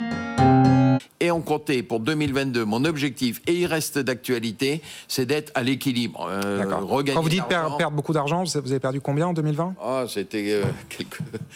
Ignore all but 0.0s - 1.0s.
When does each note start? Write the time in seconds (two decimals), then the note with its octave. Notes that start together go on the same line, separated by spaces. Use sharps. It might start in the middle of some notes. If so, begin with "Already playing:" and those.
Already playing: A#3
0.11 C#4
0.38 C3
0.64 C#4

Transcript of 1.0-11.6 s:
Et on comptait pour 2022, mon objectif, et il reste d'actualité, c'est d'être à l'équilibre. Euh, Quand vous dites perdre beaucoup d'argent, vous avez perdu combien en 2020 Ah, c'était euh, quelques.